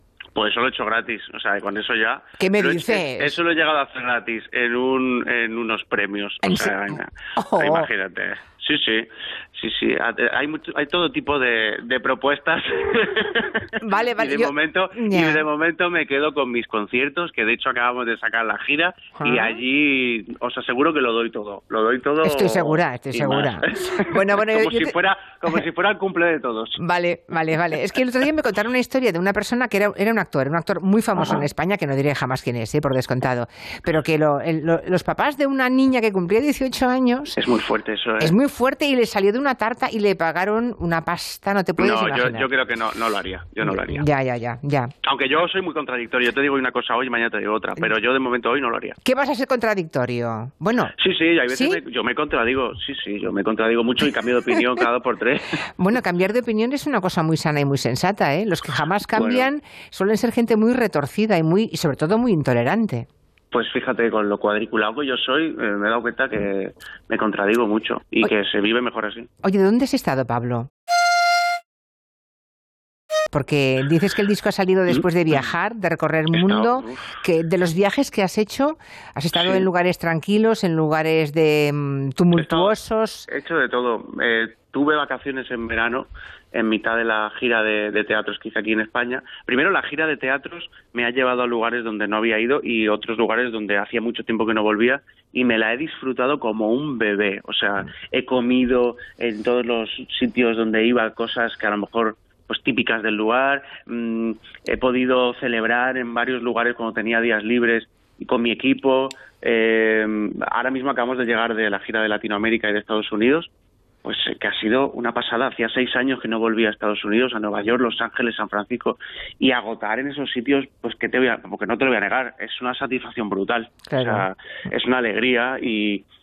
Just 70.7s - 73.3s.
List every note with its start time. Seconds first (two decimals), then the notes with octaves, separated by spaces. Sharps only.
70.89 F5
73.10 D#5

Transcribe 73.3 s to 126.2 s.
Porque dices que el disco ha salido después de viajar, de recorrer el estado, mundo, que de los viajes que has hecho, has estado Sí. en lugares tranquilos, en lugares de mm, tumultuosos. He hecho de todo. Eh, tuve vacaciones en verano, en mitad de la gira de, teatros que hice aquí en España. Primero, la gira de teatros me ha llevado a lugares donde no había ido y otros lugares donde hacía mucho tiempo que no volvía y me la he disfrutado como un bebé. O sea, he comido en todos los sitios donde iba cosas que a lo mejor pues típicas del lugar. Mm, he podido celebrar en varios lugares cuando tenía días libres y con mi equipo. Eh, ahora mismo acabamos de llegar de la gira de Latinoamérica y de Estados Unidos, pues eh, que ha sido una pasada. Hacía seis años que no volvía a Estados Unidos, a Nueva York, Los Ángeles, San Francisco, y agotar en esos sitios, pues que te voy a, porque no te lo voy a negar, es una satisfacción brutal. Claro. O sea, es una alegría y,